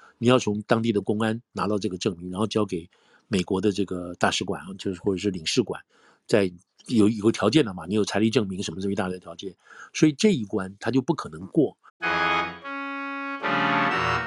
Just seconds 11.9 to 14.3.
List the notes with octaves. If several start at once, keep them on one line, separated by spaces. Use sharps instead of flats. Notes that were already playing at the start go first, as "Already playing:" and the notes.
F2 E3 G#4 D#5 F#5 G#5
C#4
C#3 F3 G3 A3 C#4 D4
E2 A#2 F#4 A#4 E6 G6